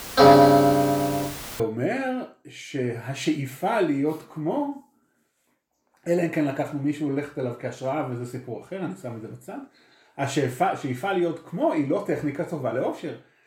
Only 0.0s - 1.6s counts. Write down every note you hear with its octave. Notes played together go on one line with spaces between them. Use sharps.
G2 C#3 C4